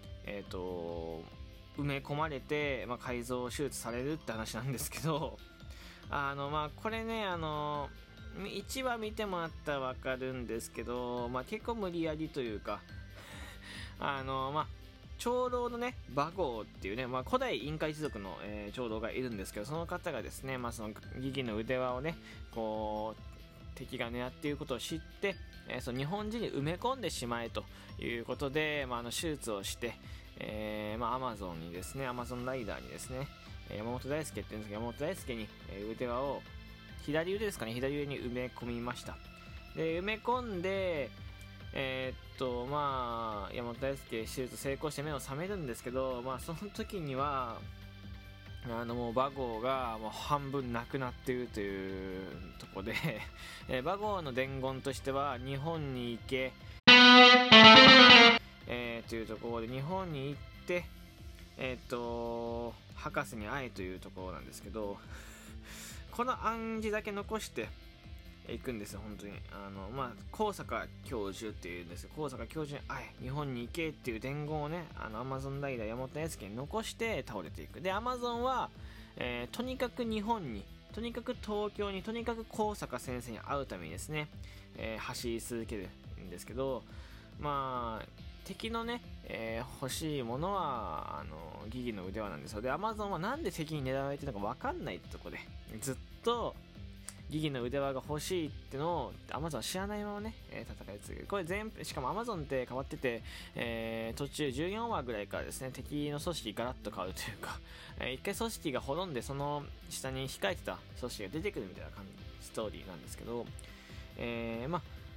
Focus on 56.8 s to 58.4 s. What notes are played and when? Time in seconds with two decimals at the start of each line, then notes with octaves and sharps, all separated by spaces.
56.88 B3
57.52 A3
57.64 A3
57.76 C4
57.88 C4
57.99 B3
58.10 B3
58.16 A#3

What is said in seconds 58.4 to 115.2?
えーというところで、日本に行って、えーっと、博士に会えというところなんですけど、この暗示だけ残して、行くんですよ、本当に。あの、まあ、高坂教授っていうんですよ。高坂教授に、あい、日本に行けっていう伝言をね、あの、アマゾンライダー山本大輔に残して倒れていく。で、アマゾンは、えーとにかく日本に、とにかく東京に、とにかく高坂先生に会うためにですね、えー走り続けるんですけど、まあ、敵のね、えー欲しいものは、あの、ギギの腕輪なんですよ。で、アマゾンはなんで敵に狙われてるのか分かんないってとこで、ずっと、ギギの腕輪が欲しいってのをアマゾンは知らないままね、えー戦い続ける。これ全しかもアマゾンって変わってて、えー途中14話ぐらいからですね、敵の組織ガラッと変わるというか、えー一回組織が滅んでその下に控えてた組織が出てくるみたいな感じ、ストーリーなんですけど、えーま、